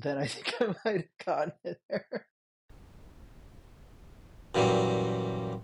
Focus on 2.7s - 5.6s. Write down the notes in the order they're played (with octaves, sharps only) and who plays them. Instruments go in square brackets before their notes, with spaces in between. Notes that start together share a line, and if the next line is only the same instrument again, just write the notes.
[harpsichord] F#2 A#2 E3 F#3 G3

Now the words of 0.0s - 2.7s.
then I think I might have gotten it there